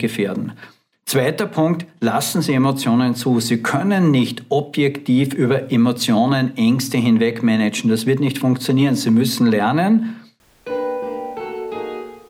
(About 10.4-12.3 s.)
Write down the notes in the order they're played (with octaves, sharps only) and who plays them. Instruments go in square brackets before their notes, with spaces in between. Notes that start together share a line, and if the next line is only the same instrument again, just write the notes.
[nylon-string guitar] A#3 D4 G4 [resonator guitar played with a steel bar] B4
[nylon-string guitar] A#3 D4 G4
[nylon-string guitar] A#3 D#4 F#4 [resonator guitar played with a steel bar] A4
[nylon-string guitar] A#3 D#4 F#4 [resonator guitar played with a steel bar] G#4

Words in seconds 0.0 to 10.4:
gefährden. Zweiter Punkt, lassen Sie Emotionen zu. Sie können nicht objektiv über Emotionen, Ängste hinweg managen. Das wird nicht funktionieren. Sie müssen lernen,